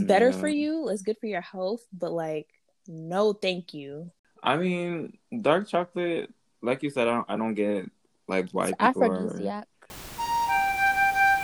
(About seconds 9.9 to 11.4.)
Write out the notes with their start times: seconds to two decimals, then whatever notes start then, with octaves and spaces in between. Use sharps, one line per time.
10.18 A#5
10.48 G5
10.76 G5
10.95 G5
11.14 G5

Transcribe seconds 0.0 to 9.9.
better Yeah. for you, it's good for your health, but like no thank you. I mean, dark chocolate, like you said, I don't, I don't get like why It's people are